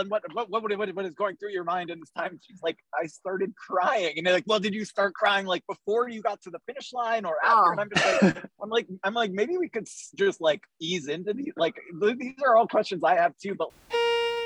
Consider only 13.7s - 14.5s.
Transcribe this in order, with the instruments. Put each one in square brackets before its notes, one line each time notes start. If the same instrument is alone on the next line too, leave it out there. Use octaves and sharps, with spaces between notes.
[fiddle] A#4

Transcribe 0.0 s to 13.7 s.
and what what what, what, what is going through your mind in this time?" she's like, "I started crying." And they're like, "Well, did you start crying like before you got to the finish line or after?" Oh. And I'm just like, oh. I'm like, I'm like, maybe we could just like ease into these. Like these are all questions I have too, but